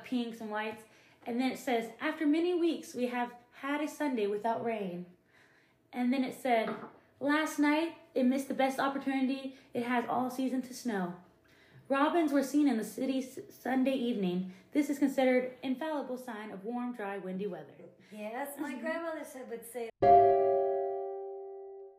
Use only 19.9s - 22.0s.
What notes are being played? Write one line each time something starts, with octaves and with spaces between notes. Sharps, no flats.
G4 C#5 E5 F5